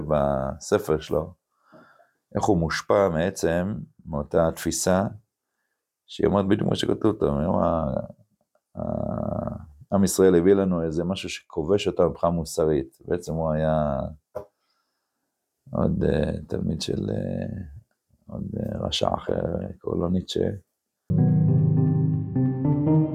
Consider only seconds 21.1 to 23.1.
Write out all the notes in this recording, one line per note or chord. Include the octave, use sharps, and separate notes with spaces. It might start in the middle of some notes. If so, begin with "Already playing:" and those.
Already playing: G#2 D#3 F#3
B2 B3
C3 C4
C3 C4
C3 C4
D3 D4
D#3 D#4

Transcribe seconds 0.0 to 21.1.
בספר שלו, איך הוא מושפע מעצם מאותה תפיסה, שהיא אומרת בדיוק מה שכתוב אותו, עם ישראל הביא לנו איזה משהו שכובש אותנו מבחינה מוסרית, בעצם הוא היה עוד uh, תלמיד של uh, עוד uh, רשע אחר, קוראים לו ניטשה,